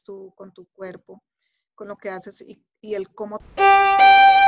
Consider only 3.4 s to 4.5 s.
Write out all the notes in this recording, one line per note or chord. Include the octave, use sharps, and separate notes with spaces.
G4
G5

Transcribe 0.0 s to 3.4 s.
tú, con tu cuerpo, con lo que haces y, el cómo